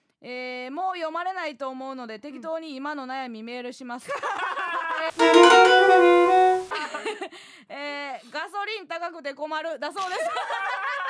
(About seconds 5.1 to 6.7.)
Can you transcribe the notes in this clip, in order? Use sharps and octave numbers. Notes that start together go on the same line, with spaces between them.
E4 A#4
F4 A#4
B4
F#4 A#4
F#4 B4
G4
F#4
F4
F#4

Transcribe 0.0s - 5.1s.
えーもう読まれないと思うので適当に今の悩みメールします、